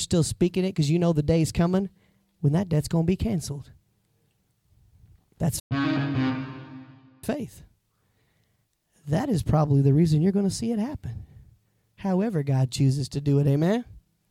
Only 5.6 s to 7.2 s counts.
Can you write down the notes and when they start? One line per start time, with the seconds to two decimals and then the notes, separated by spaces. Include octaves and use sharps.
5.72 C#3
5.84 D#3
5.97 C#3
6.15 C3